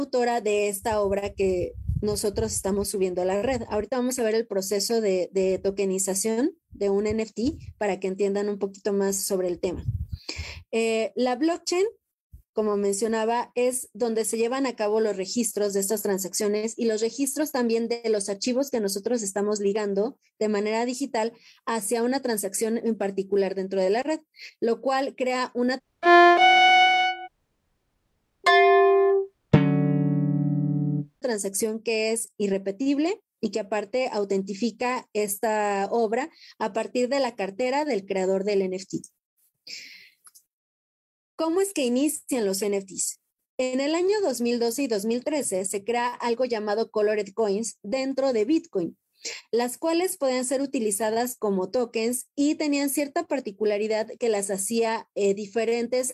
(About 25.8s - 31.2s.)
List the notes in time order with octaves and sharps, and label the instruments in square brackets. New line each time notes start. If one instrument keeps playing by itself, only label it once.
[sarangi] F4
F#5
[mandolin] F4 [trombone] G4
[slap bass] D3 F#3 G3 C#4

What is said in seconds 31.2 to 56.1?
transacción que es irrepetible y que aparte autentifica esta obra a partir de la cartera del creador del NFT. ¿Cómo es que inician los NFTs? En el año 2012 y 2013 se crea algo llamado Colored Coins dentro de Bitcoin, las cuales podían ser utilizadas como tokens y tenían cierta particularidad que las hacía eh, diferentes